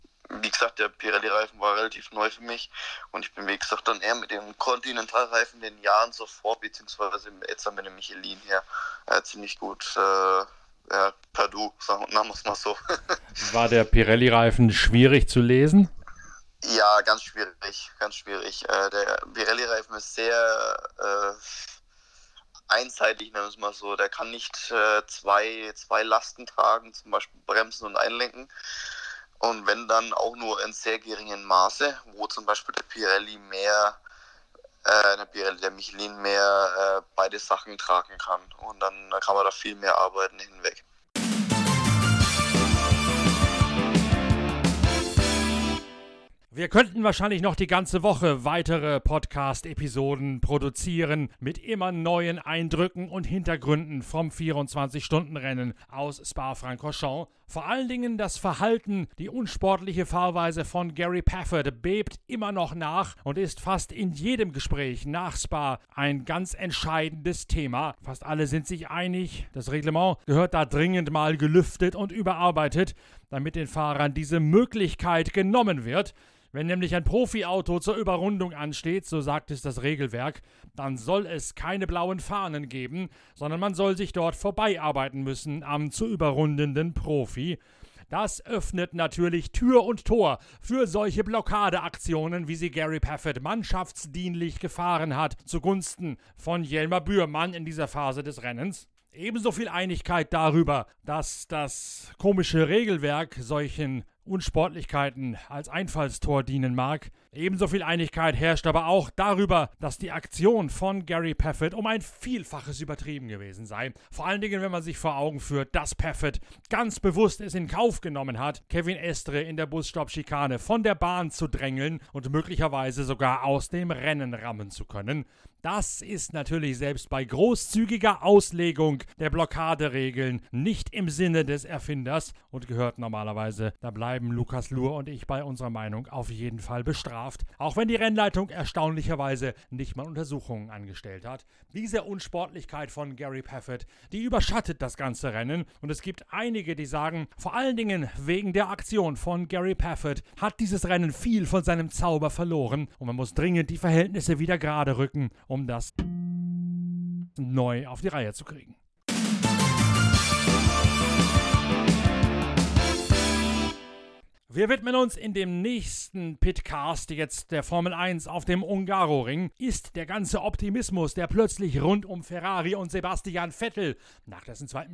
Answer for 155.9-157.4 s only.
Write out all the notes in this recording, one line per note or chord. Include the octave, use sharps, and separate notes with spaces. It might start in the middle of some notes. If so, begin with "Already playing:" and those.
F3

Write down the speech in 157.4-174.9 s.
neu auf die Reihe zu kriegen. Wir widmen uns in dem nächsten Pitcast jetzt der Formel 1 auf dem Ungaroring. Ist der ganze Optimismus, der plötzlich rund um Ferrari und Sebastian Vettel nach dessen zweiten